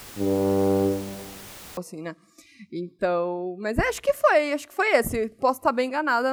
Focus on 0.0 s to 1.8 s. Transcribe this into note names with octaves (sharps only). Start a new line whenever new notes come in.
G2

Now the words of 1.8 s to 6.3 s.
assim, né? Então. Mas é, acho que foi, acho que foi esse. Posso estar bem enganada,